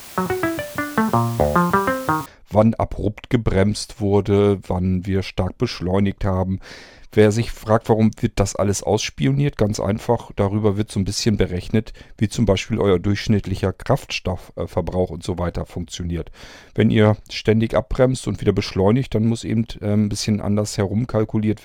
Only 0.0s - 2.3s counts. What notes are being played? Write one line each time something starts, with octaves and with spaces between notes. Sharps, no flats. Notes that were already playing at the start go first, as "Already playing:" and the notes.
F#3
F#4
E4
D5
D4
A3
A#2
D2
F3
G3
C4
D#3